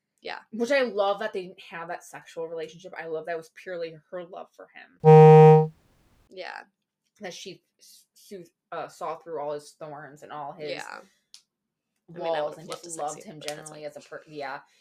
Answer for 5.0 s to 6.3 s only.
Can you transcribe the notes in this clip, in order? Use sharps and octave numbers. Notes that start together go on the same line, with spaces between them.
D#3